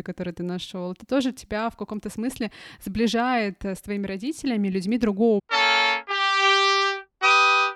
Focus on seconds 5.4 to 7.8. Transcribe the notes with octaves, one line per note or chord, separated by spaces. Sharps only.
A#3 C#4 A4
G4
G4 B4 D#6